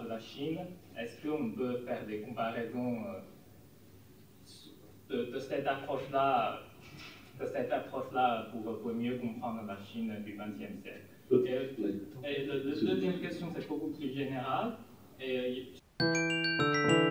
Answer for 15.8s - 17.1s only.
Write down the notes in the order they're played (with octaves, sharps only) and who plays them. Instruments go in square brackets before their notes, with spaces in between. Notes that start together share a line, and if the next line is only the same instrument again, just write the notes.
[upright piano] E3 [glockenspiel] G6
[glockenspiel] D7
F7
G6
[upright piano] D3 [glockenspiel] E6
[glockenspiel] B6
[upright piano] D3
[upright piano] E3 [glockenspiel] F7